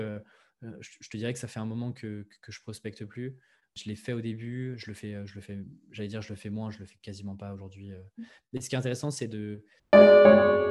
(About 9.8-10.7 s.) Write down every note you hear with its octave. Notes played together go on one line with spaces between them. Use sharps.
G#3 D5
G#3 C#5